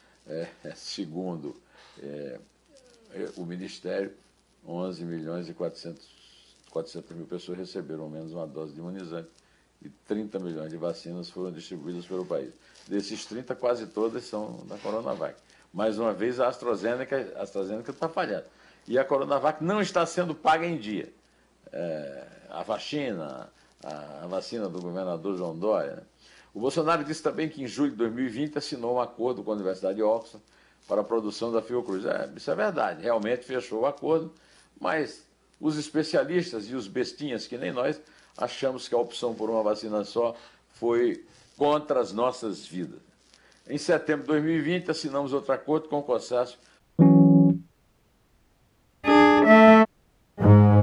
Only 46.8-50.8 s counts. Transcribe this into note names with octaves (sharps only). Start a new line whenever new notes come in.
E3 F#3 C#4 F#4
D4 G#4
A3 E5
G#2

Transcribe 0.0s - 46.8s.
É, segundo é, o Ministério, 11 milhões e 400, 400 mil pessoas receberam ao menos uma dose de imunizante e 30 milhões de vacinas foram distribuídas pelo país. Desses 30, quase todas são da Coronavac. Mais uma vez, a AstraZeneca está falhando. E a Coronavac não está sendo paga em dia. É, a vacina, a, a, vacina do governador João Dória. O Bolsonaro disse também que em julho de 2020 assinou um acordo com a Universidade de Oxford para a produção da Fiocruz. É, isso é verdade, realmente fechou o acordo mas os especialistas e os bestinhas, que nem nós, achamos que a opção por uma vacina só foi contra as nossas vidas. Em setembro de 2020, assinamos outro acordo com o consórcio